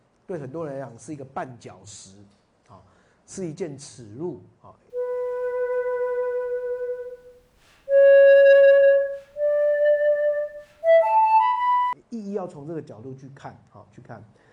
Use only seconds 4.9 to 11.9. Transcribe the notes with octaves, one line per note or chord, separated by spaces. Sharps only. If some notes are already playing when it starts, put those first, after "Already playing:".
B4
C#5
D5
E5
A5
A5
B5
B5